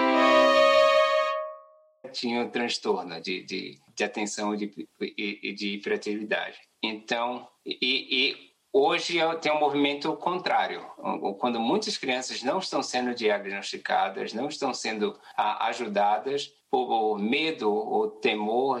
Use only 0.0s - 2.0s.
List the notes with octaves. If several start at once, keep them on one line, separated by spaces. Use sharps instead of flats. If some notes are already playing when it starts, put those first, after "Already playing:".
Already playing: C4 E4 G4
C#5 D#5